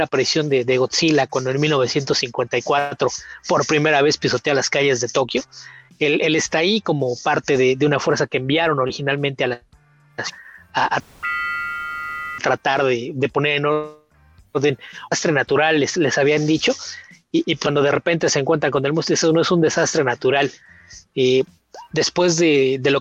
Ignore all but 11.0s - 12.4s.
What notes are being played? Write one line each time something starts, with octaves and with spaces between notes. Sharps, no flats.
D#6 F6 B6 C#7 E7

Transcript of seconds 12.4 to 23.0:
tratar de, poner en orden desastre natural, les, les habían dicho, y, cuando de repente se encuentran con el monstruo, eso no es un desastre natural. y después de, lo